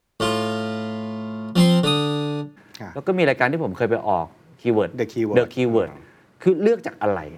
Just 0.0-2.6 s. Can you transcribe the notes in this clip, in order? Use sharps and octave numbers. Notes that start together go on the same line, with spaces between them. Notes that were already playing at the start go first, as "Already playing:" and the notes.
A2 F4
F3 C4 C6
D3 D#6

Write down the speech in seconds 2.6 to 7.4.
ค่ะแล้วก็มีรายการที่ผมเคยไปออก keyword The Keyword The Keyword คื อเลือกจากอะไร